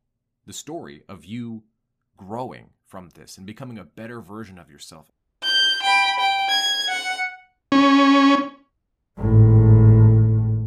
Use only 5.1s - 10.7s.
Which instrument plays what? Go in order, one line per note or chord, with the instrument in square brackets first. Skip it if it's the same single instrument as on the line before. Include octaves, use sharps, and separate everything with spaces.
[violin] G6
G5 B5
G5
G#6
F#5
[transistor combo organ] C#4
[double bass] G#1 A2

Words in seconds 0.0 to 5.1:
The story of you growing from this and becoming a better version of yourself.